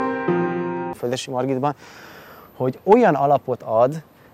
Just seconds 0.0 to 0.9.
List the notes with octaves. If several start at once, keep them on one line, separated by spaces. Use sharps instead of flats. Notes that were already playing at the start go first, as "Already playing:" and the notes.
Already playing: C4 G4 A#4
F3